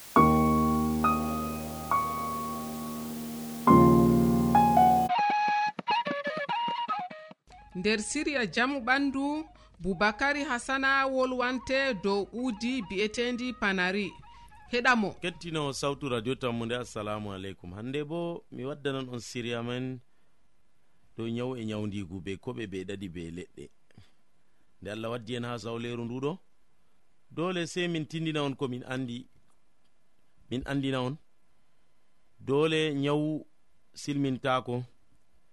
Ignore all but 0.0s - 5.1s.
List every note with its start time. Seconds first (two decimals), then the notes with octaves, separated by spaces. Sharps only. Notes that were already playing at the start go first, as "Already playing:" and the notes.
0.16 D#2 D#3 C#6
1.04 D#6
1.91 C#6
3.67 D#2 C#3 F3 C6
4.55 G#5
4.77 F#5